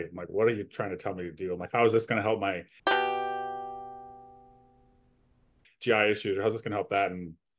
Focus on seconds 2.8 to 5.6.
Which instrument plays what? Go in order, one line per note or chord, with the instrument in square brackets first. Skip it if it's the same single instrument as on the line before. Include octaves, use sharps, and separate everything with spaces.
[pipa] B2 G4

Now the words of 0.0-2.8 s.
I'm like, what are you trying to tell me to do? I'm like, how is this going to help my